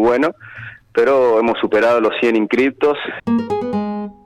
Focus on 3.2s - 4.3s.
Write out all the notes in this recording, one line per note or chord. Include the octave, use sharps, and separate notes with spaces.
A#3
A#4
G#4
B3
G#3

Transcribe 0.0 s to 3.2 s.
bueno pero hemos superado los 100 inscriptos,